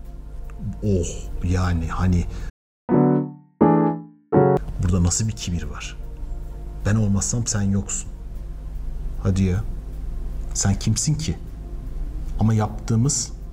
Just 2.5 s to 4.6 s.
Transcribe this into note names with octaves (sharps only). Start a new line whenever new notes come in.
D3 F#3 B3
E3 A3 D4 G#4
C#3 F#3 C#4 F#4 A4